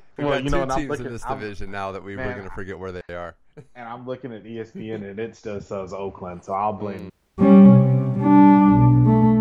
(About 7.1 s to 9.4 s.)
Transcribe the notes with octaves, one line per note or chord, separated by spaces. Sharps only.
G3 C#4
C3
G3 D4
B1
A3